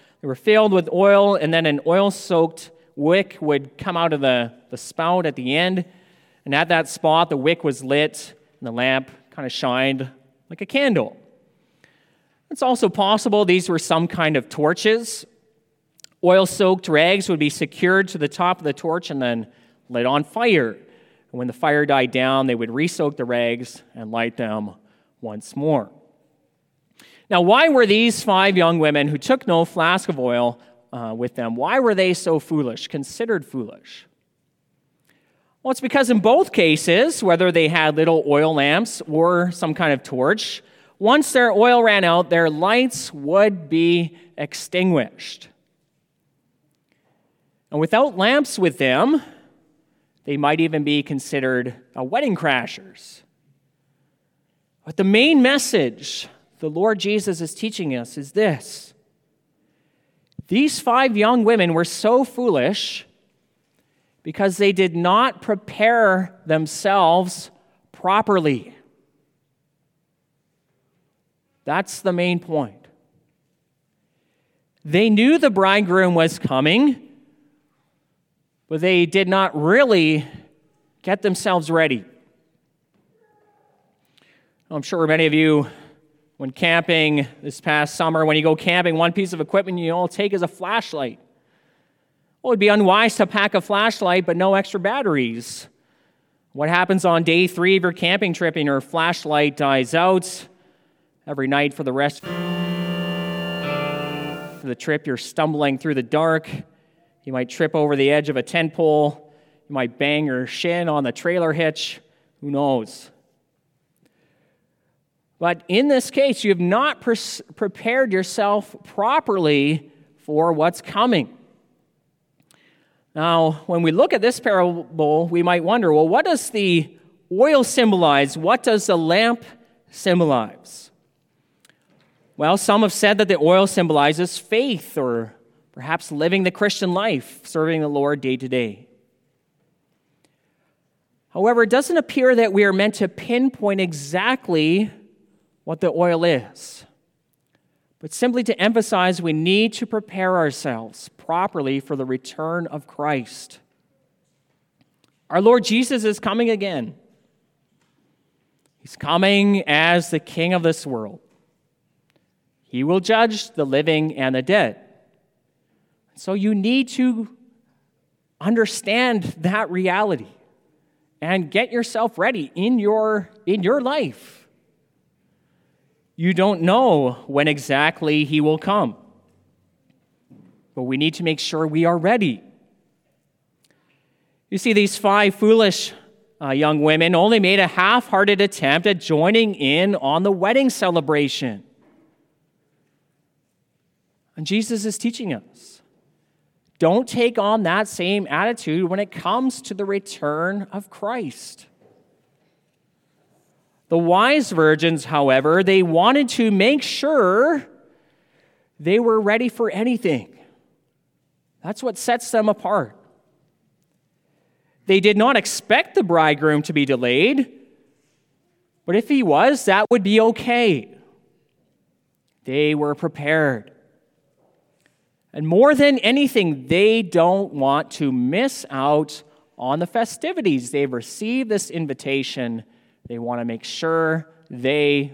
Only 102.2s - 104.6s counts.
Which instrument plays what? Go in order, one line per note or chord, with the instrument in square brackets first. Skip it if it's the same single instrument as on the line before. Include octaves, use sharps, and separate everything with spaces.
[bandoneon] E2 D5 F6 [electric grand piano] F3 F#3
[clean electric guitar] D3 D4